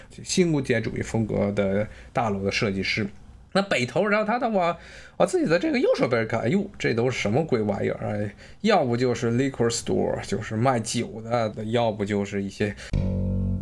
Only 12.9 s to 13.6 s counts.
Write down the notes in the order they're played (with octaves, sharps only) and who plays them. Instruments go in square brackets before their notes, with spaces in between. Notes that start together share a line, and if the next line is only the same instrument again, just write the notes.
[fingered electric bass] F#1